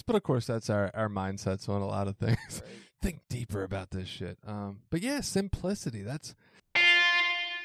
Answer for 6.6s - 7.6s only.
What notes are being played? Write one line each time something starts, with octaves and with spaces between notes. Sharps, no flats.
F4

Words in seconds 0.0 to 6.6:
But of course, that's our our mindsets on a lot of things. Think deeper about this shit. Um, but yeah, simplicity. That's